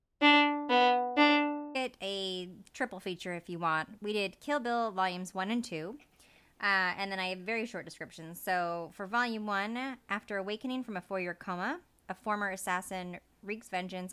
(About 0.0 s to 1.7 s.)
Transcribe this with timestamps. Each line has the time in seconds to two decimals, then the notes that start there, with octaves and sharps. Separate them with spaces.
0.22 D4
0.69 B3
1.17 D4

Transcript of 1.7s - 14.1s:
it a triple feature if you want. We did Kill Bill Volumes 1 and 2. Uh, and then I have very short descriptions. So, for Volume 1, after awakening from a four year coma, a former assassin wreaks vengeance